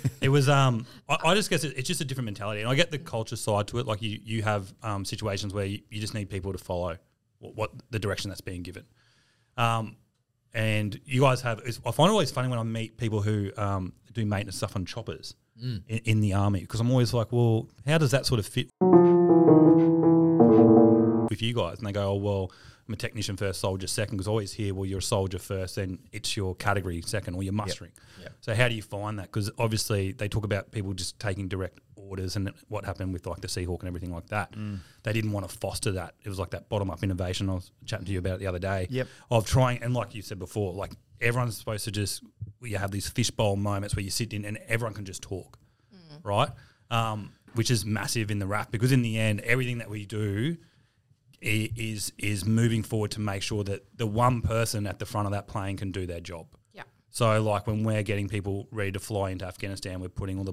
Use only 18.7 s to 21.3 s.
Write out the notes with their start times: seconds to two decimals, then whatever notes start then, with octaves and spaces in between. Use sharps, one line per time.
18.81 F#3
18.93 F3
19.29 E3
19.47 D#3
19.66 E3
20.03 E3
20.40 A#2
20.48 A2
20.58 A#2
20.67 A2
20.76 A#2